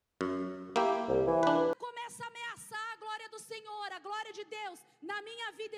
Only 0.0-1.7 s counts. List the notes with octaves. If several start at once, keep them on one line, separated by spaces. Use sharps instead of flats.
F#2
A#3 E4 G4
C2
E3
D4 B4